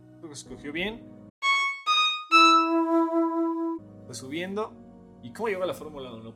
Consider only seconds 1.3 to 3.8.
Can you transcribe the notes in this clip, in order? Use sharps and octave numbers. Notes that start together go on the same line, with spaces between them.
C#6
D#6
E4 E6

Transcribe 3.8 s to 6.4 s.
fue subiendo. ¿Y cómo llegó a la Fórmula 1?